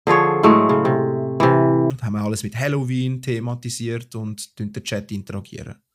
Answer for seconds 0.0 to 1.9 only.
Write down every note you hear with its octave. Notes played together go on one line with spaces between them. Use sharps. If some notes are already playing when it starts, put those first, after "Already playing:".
D3 F3 G#4 C#5
A2 F#3 G#3 A3
C#3
C3
C3 E3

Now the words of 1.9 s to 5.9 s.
Da haben wir alles mit Halloween thematisiert und den Chat interagieren.